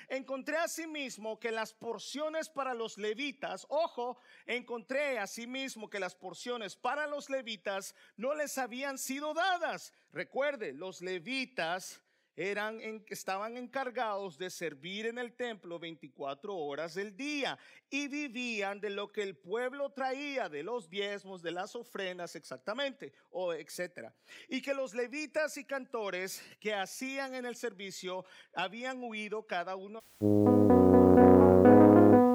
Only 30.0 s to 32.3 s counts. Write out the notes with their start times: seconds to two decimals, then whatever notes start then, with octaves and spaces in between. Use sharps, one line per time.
30.22 G#2
30.46 B3
30.70 F#2 B3
30.94 B3
31.17 F#2 B3
31.41 C#4
31.64 G#2 B3
31.81 D#4
31.96 F4
32.13 B3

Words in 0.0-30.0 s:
Encontré asimismo que las porciones para los levitas, ojo, encontré asimismo que las porciones para los levitas no les habían sido dadas. Recuerde, los levitas eran estaban encargados de servir en el templo 24 horas del día y vivían de lo que el pueblo traía, de los diezmos, de las ofrendas exactamente, o etcétera. Y que los levitas y cantores que hacían en el servicio habían huido cada uno